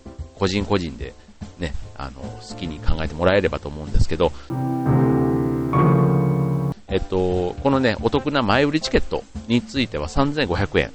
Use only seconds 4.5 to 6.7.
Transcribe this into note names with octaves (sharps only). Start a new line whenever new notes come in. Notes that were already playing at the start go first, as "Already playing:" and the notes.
Already playing: C3 E3 G3
D2 C3 E3
D2 C#3 F3 A#3 C#6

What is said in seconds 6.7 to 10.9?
えっと、このね、お得な前売りチケットについては3500円。